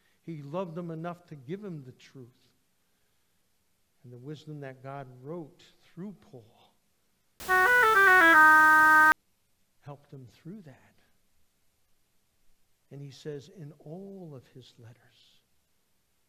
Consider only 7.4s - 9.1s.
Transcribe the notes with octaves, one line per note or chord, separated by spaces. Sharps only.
F#4
B4
A4
G4
F#4
E4
D#4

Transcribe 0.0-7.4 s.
He loved them enough to give them the truth. And the wisdom that God wrote through Paul